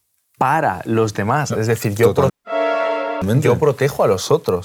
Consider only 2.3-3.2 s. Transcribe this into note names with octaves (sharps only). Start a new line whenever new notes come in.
D4 A4 A#4 C#5 E5 F5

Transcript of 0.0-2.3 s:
para los demás. Es decir, yo,